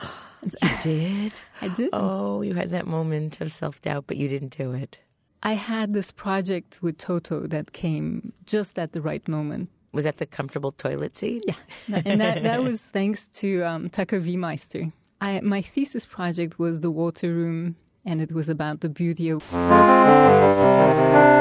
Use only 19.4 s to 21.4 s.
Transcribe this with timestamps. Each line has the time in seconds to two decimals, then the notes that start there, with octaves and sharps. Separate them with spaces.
19.51 F2
19.69 G#3 F4
19.87 C4
20.05 D3
20.23 G2
20.41 G3
20.60 C3
20.78 D#3
20.96 C3
21.13 D4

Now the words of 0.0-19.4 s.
you did? I did. Oh, you had that moment of self doubt, but you didn't do it. I had this project with Toto that came just at the right moment. Was that the comfortable toilet seat? Yeah. and that, that was thanks to um, Tucker Viemeister. I, my thesis project was the water room, and it was about the beauty of